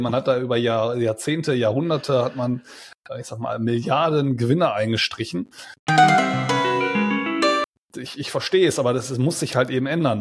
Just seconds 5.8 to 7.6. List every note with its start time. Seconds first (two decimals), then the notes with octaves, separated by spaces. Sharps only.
5.88 D#3 G5
5.98 F#5
6.03 G3
6.08 F5
6.18 C4 E5
6.33 C3
6.49 C#4 B4
6.65 F#4
6.81 A#4
6.95 G#3
7.11 C#4
7.26 E4
7.42 G4 D5